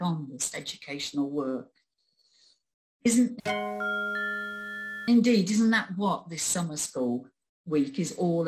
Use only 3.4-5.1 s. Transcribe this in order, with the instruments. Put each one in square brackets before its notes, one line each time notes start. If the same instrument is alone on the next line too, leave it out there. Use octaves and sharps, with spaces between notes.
[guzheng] G#3 F#5 C6
[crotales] F6
A6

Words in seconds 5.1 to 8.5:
indeed, isn't that what this summer school week is all